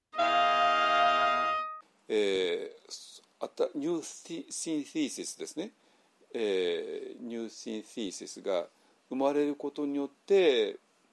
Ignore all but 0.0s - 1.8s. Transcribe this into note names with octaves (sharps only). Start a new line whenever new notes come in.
E2 E4 D#5 F5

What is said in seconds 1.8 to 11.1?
えー、あた new synthesis ですね、えー、 new synthesis が 生まれることによって